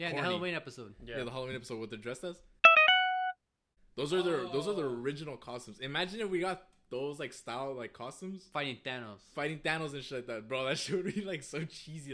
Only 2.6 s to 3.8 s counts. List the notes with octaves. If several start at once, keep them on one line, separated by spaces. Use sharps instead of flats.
E5
D#5
F#5